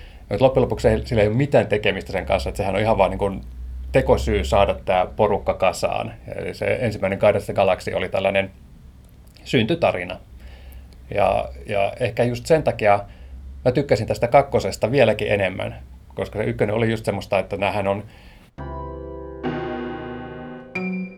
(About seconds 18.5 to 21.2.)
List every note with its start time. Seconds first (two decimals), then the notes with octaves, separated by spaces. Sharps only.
18.58 C#2 C3 E3 B5
19.44 B2 D#3 F3 B3
20.75 F#3 D7